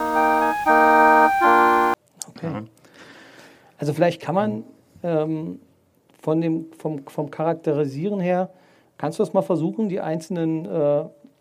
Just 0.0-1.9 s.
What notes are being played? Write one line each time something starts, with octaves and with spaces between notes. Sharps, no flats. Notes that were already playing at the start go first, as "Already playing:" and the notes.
Already playing: A#3 D#4
G5
G#5
A#3 D#4 G5
A#3 D4 F4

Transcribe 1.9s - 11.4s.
Okay. Ja. Also vielleicht kann man ähm, von dem, vom, vom Charakterisieren her, kannst du das mal versuchen, die einzelnen äh,